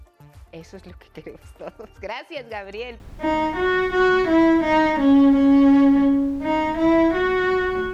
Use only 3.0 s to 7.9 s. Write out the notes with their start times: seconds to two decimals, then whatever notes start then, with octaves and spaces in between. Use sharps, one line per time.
3.21 D#4
3.57 F#4
3.93 F#4
4.28 E4
4.64 D#4
4.99 C#4
5.36 C#4
6.42 D#4
6.78 E4
7.14 F#4